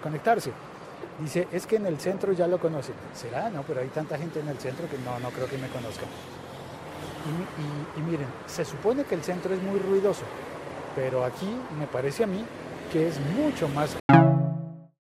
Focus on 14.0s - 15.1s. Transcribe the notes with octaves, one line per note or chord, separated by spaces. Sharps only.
C#3 E3